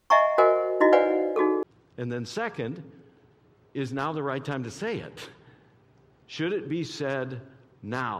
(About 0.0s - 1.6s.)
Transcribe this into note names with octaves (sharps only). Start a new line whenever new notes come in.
D#5 E5 F#5 G#5 A#5 C#6
F#4 A#4 C5 D#5 F#5 G#5
D#4 E4 F#4 D#5
B4 C5 D5 F5 F#5 G#5
D#4 F#4 G#4 A4